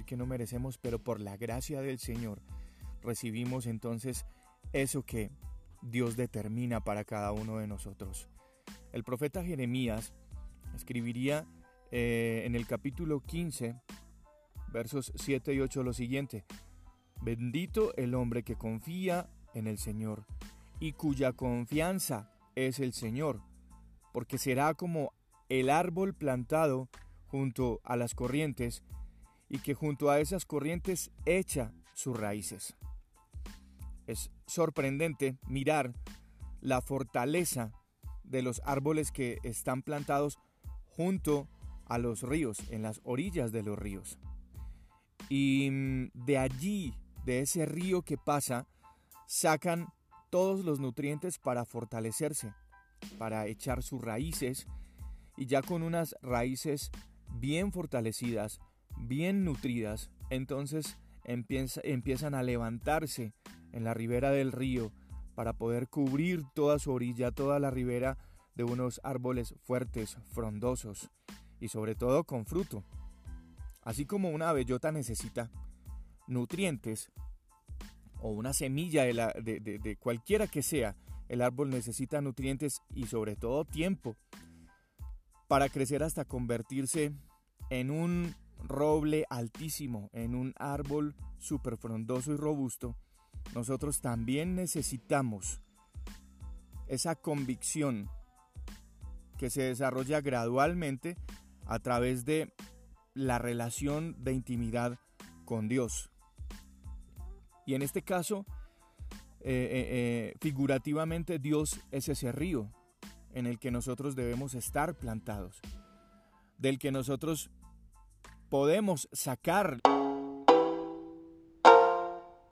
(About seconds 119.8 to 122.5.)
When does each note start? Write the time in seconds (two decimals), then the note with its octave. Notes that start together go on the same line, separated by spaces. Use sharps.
119.85 C#3
120.48 E3 G4 B4
121.65 F3 F4 A#4